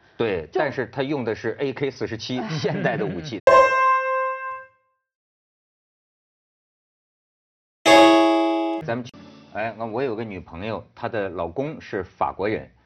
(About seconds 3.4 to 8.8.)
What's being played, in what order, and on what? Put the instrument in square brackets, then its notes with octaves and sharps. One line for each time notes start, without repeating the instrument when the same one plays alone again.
[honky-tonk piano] C5
[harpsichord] E4 G#4 C#5